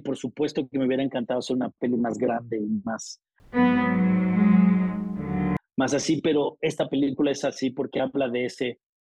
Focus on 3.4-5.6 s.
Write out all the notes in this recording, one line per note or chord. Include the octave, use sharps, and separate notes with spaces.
G#2 F#3 B3
G#3
D#2 D3 F#3